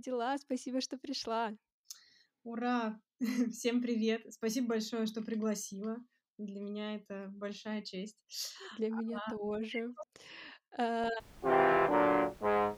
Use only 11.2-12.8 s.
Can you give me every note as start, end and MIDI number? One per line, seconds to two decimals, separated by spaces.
11.44 11.86 32
11.44 11.86 48
11.44 11.86 52
11.44 11.86 60
11.44 11.86 65
11.44 11.86 67
11.88 12.25 46
11.88 12.25 50
11.88 12.25 54
11.88 12.25 58
11.88 12.25 62
12.41 12.66 44